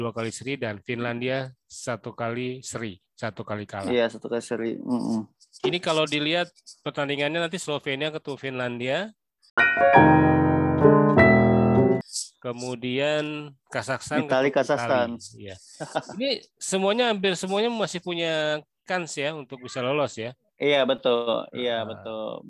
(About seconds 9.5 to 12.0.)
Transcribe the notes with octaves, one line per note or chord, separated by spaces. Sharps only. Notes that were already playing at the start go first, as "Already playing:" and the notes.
F6 F#6 A#6 D7 D#7
C#5 F5
F1 D#3 G5 A#5 G#6 D7
D3 G#3
E1 E5 B6
C3 F#3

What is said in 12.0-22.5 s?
kemudian Kazakhstan Italia Kazakhstan. Iya. Ini semuanya hampir semuanya masih punya kans ya untuk bisa lolos ya. Iya betul, iya nah, betul.